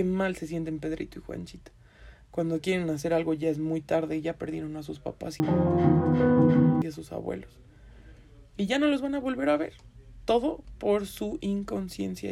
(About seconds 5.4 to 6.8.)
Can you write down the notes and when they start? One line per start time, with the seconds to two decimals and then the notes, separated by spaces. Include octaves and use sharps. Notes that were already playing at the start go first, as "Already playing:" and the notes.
Already playing: D#3
5.48 F2
5.67 F4
5.84 D#3
6.01 B3
6.20 B3
6.38 D#3
6.55 D#3